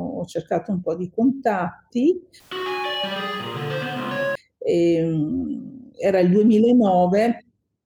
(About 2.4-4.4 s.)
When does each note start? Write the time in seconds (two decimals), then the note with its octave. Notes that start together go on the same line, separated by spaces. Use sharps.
2.52 F#4
2.66 G#5
2.85 D5
3.03 G3
3.16 G#4
3.40 A#2
3.55 D3
3.70 C5
3.82 B3
3.96 C#2
4.11 C#5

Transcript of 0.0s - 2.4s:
ho cercato un po' di contatti,